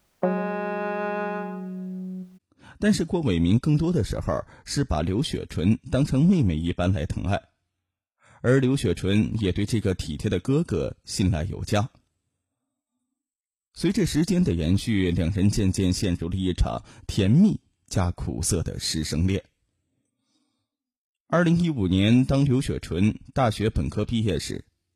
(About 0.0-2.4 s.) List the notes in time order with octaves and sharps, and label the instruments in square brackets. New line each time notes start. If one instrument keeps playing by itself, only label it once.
[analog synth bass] F#3 [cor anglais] G#3